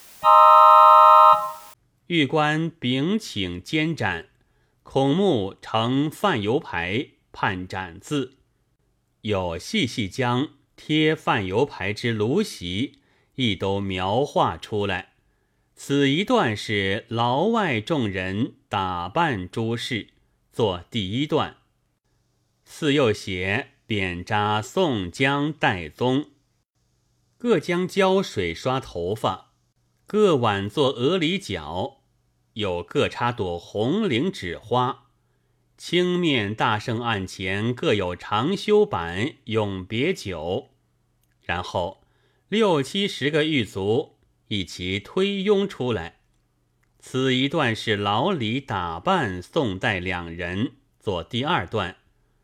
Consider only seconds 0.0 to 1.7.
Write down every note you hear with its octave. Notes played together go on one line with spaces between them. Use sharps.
D#5 G#5 A#5 C6 D#6 E6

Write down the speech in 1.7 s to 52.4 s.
玉官禀请监斩，孔目呈饭油牌判斩字，有细细将贴饭油牌之炉席亦都描画出来。此一段是牢外众人打扮诸事，做第一段。四又写。扁扎宋江、戴宗，各将胶水刷头发，各挽作鹅梨角，有各插朵红绫纸花。青面大圣案前各有长修板、永别酒，然后六七十个狱卒一齐推拥出来。此一段是老李打扮宋代两人，做第二段。